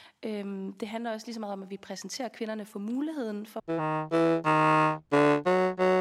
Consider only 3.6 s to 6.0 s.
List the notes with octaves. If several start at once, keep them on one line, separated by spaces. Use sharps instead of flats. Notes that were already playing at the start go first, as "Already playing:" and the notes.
E3
D#3
E3
D#3
D3
F#3
F#3